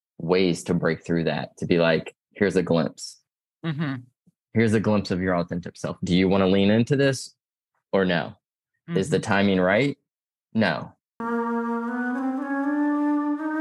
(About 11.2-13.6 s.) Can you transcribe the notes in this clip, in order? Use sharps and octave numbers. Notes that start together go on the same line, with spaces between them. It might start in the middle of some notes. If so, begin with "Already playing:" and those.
Already playing: A#3
B3
C#4
C4
D4
C#4
D4
D#4